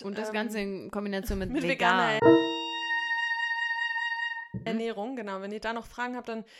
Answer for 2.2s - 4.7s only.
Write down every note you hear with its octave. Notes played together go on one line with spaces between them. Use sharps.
E4 A#4 A#5